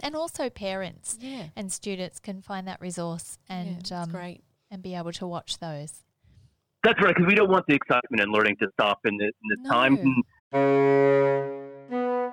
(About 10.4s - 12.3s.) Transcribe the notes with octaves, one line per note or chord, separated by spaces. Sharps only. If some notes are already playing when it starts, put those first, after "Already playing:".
C#3
B3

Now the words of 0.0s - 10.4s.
and also parents Yeah. and students can find that resource and yeah, um, great. and be able to watch those. That's right, because we don't want the excitement and learning to stop in the, in the No. time. And,